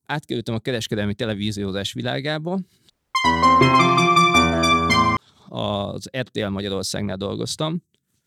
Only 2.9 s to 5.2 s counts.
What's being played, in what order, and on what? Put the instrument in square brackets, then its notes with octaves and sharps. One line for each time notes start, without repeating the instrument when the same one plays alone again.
[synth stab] C6
[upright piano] E2 [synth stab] B5
[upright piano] C4 [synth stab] C6
[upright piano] C3 [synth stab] C6
[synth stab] C6
[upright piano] F3 [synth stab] D6
[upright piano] F3 [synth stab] D6
[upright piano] F3 [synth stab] D6
[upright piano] E2 [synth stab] D6
[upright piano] E4
[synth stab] D6
[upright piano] E2
[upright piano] A2 [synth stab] C6